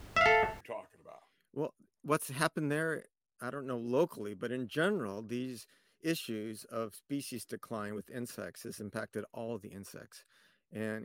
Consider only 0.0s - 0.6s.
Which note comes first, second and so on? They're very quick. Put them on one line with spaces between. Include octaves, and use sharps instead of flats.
E5 F5 A4